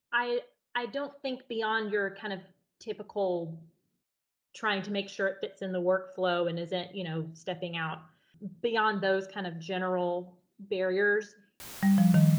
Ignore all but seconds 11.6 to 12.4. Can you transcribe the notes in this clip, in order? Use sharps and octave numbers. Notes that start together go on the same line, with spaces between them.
G3
F3
D#3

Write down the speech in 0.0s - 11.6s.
I I don't think beyond your kind of typical trying to make sure it fits in the workflow and isn't, you know, stepping out beyond those kind of general barriers